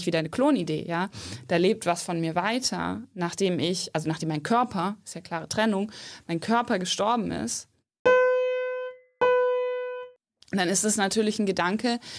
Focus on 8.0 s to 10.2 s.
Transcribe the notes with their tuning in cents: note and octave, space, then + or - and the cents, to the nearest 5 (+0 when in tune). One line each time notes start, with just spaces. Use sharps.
B4 +40
B4 +15